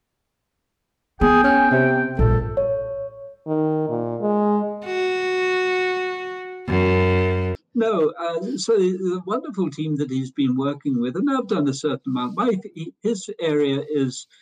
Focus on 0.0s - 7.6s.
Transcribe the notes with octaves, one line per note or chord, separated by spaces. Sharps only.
B3 G#4 G5
C#4
C3
A#1 G2 A4
C#5
D#3
A#2
G#3
F#4
F#2